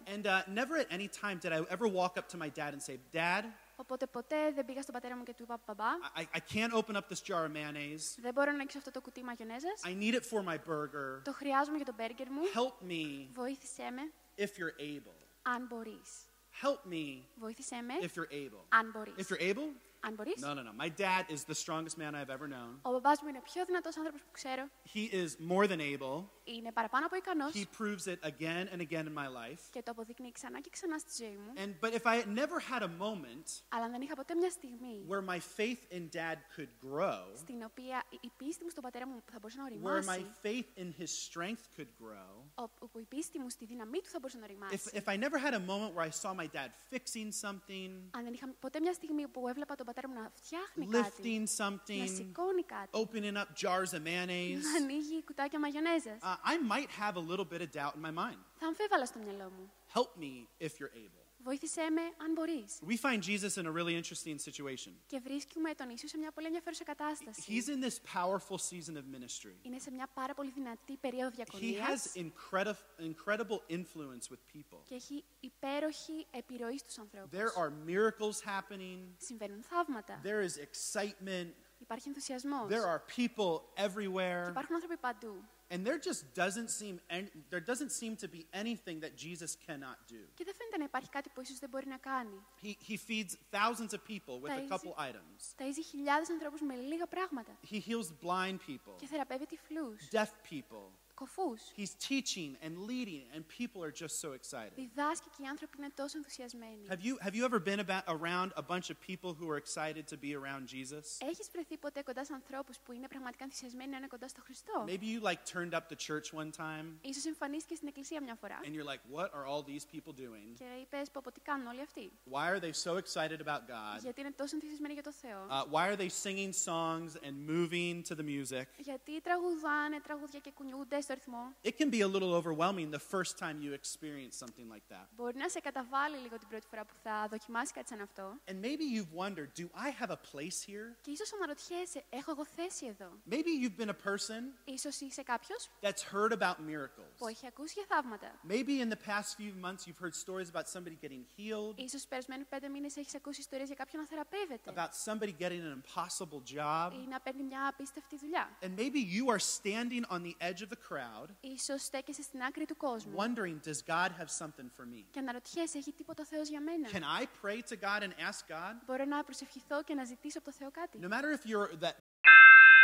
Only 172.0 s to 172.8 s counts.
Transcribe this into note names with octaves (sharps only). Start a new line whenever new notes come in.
E6 G6 A6 C7 D#7 E7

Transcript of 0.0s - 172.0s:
And uh, never at any time did I ever walk up to my dad and say, Dad, Οπότε ποτέ δεν πήγα στον πατέρα μου και του είπα «Μπαμπά, I, I can't open up this jar of mayonnaise. δεν μπορώ να ανοίξω αυτό το κουτί μαγιονέζας. I need it for my burger. Το χρειάζομαι για τον μπέργκερ μου. Help me Βοήθησέ με, if you're able. αν μπορείς. Help me Βοήθησέ με, if you're able. αν μπορείς. If you're able? Αν μπορείς. No, no, no. My dad is the strongest man I've ever known. Ο μπαμπάς μου είναι ο πιο δυνατός άνθρωπος που ξέρω. He is more than able. Είναι παραπάνω από ικανός He proves it again and again in my life. και το αποδεικνύει ξανά και ξανά στη ζωή μου. And but if I had never had a moment Αλλά αν δεν είχα ποτέ μια στιγμή where my faith in dad could grow, στην οποία η πίστη μου στον πατέρα μου θα μπορούσε να where my οριμάσει, faith in his strength could grow, όπου η πίστη μου στη δύναμή του θα μπορούσε να if, οριμάσει. if I never had a moment where I saw my dad fixing something, Αν δεν είχα ποτέ μια στιγμή που έβλεπα τον πατέρα μου να φτιάχνει κάτι, lifting να something, σηκώνει κάτι, opening up jars of mayonnaise, να ανοίγει κουτάκια μαγιονέζας, uh, I might have a little bit of doubt in my mind. θα αμφέβαλα στο μυαλό μου. Help me if you're able. Βοήθησέ με αν μπορείς. We find Jesus in a really interesting situation. Και βρίσκουμε τον Ιησού σε μια πολύ ενδιαφέρουσα κατάσταση. He's in this powerful season of ministry. Είναι σε μια πάρα πολύ δυνατή περίοδο He διακονίας has incredible, incredible influence with people. και έχει υπέροχη επιρροή στους ανθρώπους. There are miracles happening. Συμβαίνουν θαύματα. There is excitement. Υπάρχει ενθουσιασμός. There are people Και everywhere. υπάρχουν άνθρωποι παντού. And there just doesn't seem any, there doesn't seem to be anything that Jesus cannot do. Και δεν φαίνεται να υπάρχει κάτι που ο Ιησούς δεν μπορεί να κάνει. He, he feeds thousands of people with a Taisi. couple items. Ταΐζει χιλιάδες ανθρώπους με λίγα πράγματα. He heals blind people, Και θεραπεύει τυφλούς, deaf people. κοφούς. He's teaching and leading, and people are just so excited. Διδάσκει και οι άνθρωποι είναι τόσο ενθουσιασμένοι. Have you, have you ever been about, around a bunch of people who are excited to be around Jesus? Έχεις βρεθεί ποτέ κοντά σε ανθρώπους που είναι πραγματικά ενθουσιασμένοι να είναι κοντά στο Χριστό. Maybe you like turned up to church one time Ίσως εμφανίστηκε στην εκκλησία μια φορά and you're like, what are all these people doing? και είπες πω πω τι κάνουν όλοι αυτοί. Why are they so excited about God? Γιατί είναι τόσο ενθουσιασμένοι για το Θεό. Uh, why are they singing songs and moving to the music? Γιατί τραγουδάνε τραγουδιά και κουνιούνται στο ρυθμό. It can be a little overwhelming the first time you experience something like that. Μπορεί να σε καταβάλει λίγο την πρώτη φορά που θα δοκιμάσει κάτι σαν αυτό. And maybe you've wondered, do I have a place here? Και ίσως αναρωτιέσαι, έχω εγώ θέση εδώ. Maybe you've been a person Ίσως είσαι κάποιος that's heard about που miracles. έχει ακούσει για θαύματα. Maybe in the past few months you've heard stories about somebody getting healed, Ίσως στους περασμένους πέντε μήνες έχεις ακούσει ιστορίες για κάποιον να θεραπεύεται. about somebody getting an impossible job. Ή να παίρνει μια απίστευτη δουλειά. And maybe you are standing on the edge of the crowd, Ίσως στέκεσαι στην άκρη του κόσμου. wondering, does God have something for me? Και αναρωτιέσαι, έχει τίποτα ο Θεός για μένα; Can I pray to God and ask God? Μπορώ να προσευχηθώ και να ζητήσω από το Θεό κάτι; No matter if you're the,